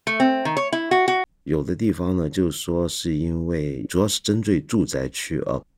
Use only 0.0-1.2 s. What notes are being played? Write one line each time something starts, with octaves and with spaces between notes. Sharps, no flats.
A3
C4
D#3
C#5
E4
F#4
F#4